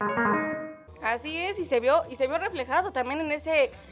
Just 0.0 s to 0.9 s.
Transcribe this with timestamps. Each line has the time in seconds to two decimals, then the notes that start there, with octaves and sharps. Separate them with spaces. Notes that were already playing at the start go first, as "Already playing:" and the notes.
0.01 G#3
0.09 C#5
0.17 A#3
0.25 G#3
0.33 D#4